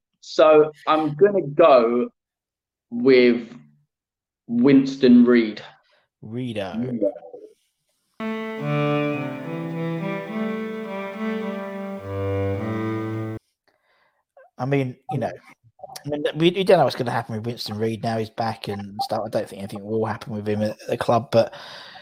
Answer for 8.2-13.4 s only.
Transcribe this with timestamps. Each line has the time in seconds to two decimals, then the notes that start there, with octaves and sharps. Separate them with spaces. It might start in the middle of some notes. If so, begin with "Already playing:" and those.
Already playing: A3
8.60 D3
9.18 C3
9.46 E3
9.75 E3
10.02 G3
10.31 A3
10.88 G3
11.17 A3
11.44 G3
12.02 G2
12.59 A2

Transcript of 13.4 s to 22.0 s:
I mean, you know, I mean, we, we don't know what's going to happen with Winston Reid now. He's back and stuff. I don't think anything will happen with him at the club, but